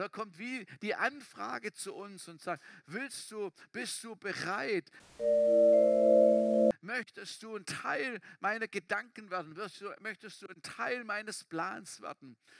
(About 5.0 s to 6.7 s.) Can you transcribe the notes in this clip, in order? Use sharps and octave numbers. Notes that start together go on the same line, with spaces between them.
A3 A#4 D5
E4
A3 C5 E5
E4
A3
E4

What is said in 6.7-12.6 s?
möchtest du ein Teil meiner Gedanken werden, du, möchtest du ein Teil meines Plans werden?